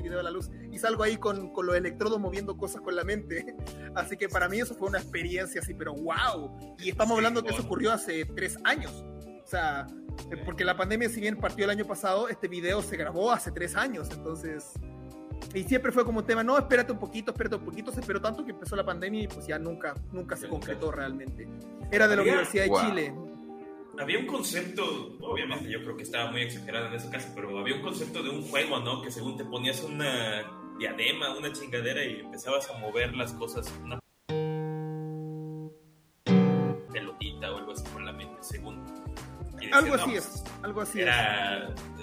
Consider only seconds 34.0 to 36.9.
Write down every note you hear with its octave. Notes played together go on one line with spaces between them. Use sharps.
D#3
B2 D3 D#3 F#3 G4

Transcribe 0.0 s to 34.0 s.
video a la luz. Y salgo ahí con, con los electrodos moviendo cosas con la mente. Así que para mí eso fue una experiencia así, pero wow. Y estamos hablando que eso ocurrió hace tres años. O sea, porque la pandemia si bien partió el año pasado, este video se grabó hace tres años. Entonces y siempre fue como un tema, no, espérate un poquito, espérate un poquito, se esperó tanto que empezó la pandemia y pues ya nunca, nunca se concretó realmente. Era de la Universidad de Chile. había un concepto, obviamente yo creo que estaba muy exagerado en ese caso, pero había un concepto de un juego, ¿no? Que según te ponías una diadema, una chingadera y empezabas a mover las cosas, una